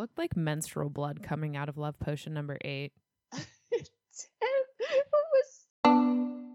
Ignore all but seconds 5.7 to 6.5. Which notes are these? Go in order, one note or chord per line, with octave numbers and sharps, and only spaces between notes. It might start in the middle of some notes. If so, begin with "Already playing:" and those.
B3 D4